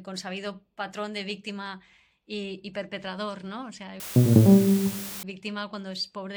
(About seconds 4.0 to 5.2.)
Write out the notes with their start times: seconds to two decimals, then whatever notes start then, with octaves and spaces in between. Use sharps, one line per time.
4.16 B2
4.26 A#2
4.36 A2
4.46 G3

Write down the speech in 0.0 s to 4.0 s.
consabido patrón de víctima y, perpetrador, ¿no? O sea,